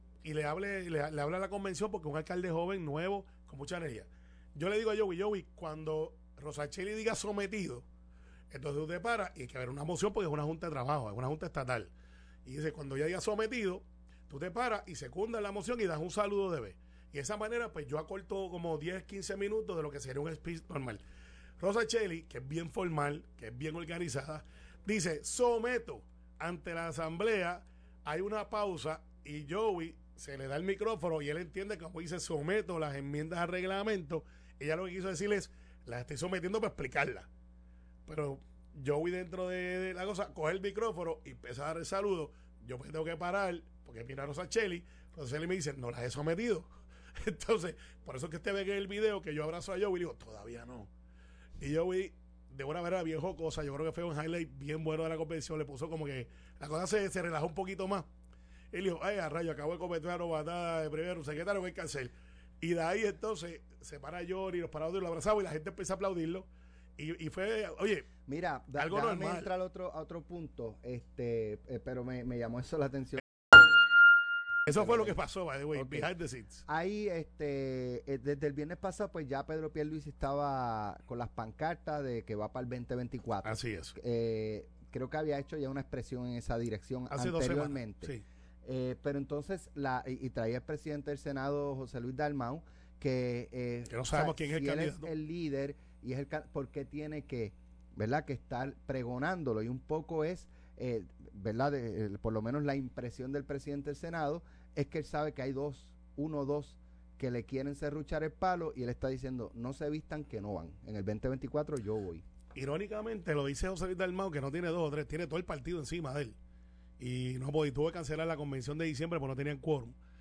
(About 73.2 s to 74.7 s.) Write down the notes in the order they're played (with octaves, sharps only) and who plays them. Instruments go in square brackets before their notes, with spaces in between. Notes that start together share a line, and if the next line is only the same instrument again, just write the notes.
[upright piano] F6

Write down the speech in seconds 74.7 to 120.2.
eso fue lo que pasó, by the way, Ok. behind the scenes. Ahí, este, eh, desde el viernes pasado, pues ya Pedro Pierluisi estaba con las pancartas de que va para el 2024. Así es. Eh, creo que había hecho ya una expresión en esa dirección Hace dos semanas. anteriormente. Sí. Eh, pero entonces, la, y, y traía el presidente del Senado, José Luis Dalmau, que, eh, Que no sabemos quién es el él candidato. es el líder y es el ¿por qué tiene que, verdad, que estar pregonándolo? Y un poco es, eh, verdad, eh, por lo menos la impresión del presidente del Senado es que él sabe que hay dos, uno o dos que le quieren serruchar el palo y él está diciendo, no se vistan que no van. En el 2024 yo voy. Irónicamente, lo dice José Luis Dalmau, que no tiene dos o tres, tiene todo el partido encima de él. Y no podía, tuvo que cancelar la convención de diciembre porque no tenían quórum.